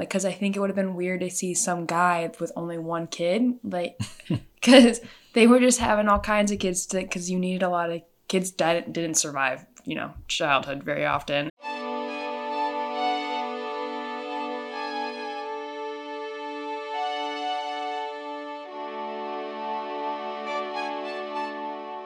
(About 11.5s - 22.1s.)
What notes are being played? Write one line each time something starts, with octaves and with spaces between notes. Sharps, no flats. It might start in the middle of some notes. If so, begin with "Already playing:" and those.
B3 D4 A4 A5
G#5
A5
F#5
A5
G#5
D4 A4
F#5
A3 D4 F#4
D5
G#5
A5
A5